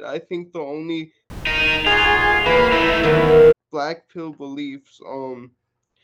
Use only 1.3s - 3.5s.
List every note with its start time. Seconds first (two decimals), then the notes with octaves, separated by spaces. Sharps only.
1.47 D#4 A#4
1.86 D#4 F4 F#4 G#4
2.46 E3 F#3 A#3 B4
2.72 A3 D#4 E4
3.03 E2 D#3 E3 F#3